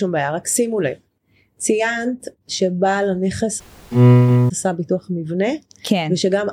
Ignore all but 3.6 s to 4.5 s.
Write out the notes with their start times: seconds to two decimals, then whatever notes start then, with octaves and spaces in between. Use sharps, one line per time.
3.94 B2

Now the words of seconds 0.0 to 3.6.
שום בעיה רק שימו לב ציינת שבעל הנכס